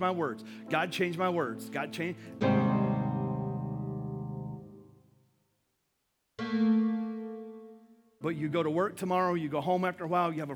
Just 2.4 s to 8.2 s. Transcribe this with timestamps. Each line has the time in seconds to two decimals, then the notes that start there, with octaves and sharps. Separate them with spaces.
2.41 D#2 G#2 C3 G3 C#4 C5
6.39 A3 A#3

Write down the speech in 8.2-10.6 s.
But you go to work tomorrow, you go home after a while, you have a